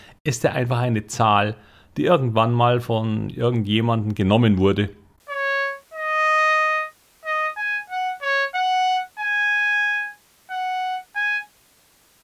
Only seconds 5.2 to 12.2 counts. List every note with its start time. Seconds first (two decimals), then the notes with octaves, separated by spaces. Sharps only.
5.29 C#5
5.94 D#5
7.25 D#5
7.57 G#5
7.90 F#5
8.22 C#5
8.55 F#5
9.20 G#5
10.51 F#5
11.16 G#5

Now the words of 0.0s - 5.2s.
ist ja einfach eine Zahl, die irgendwann mal von irgendjemandem genommen wurde